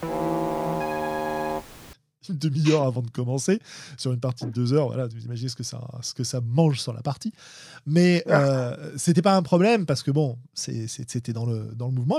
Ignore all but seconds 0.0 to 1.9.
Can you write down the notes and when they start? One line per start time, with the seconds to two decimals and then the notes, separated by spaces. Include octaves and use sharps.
0.03 D#2 E3
0.80 G#5